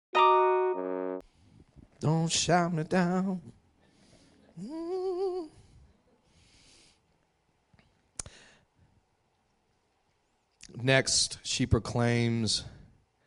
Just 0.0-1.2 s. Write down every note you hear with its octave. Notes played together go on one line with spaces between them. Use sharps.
F#4 D#5 A#5 D6
F#2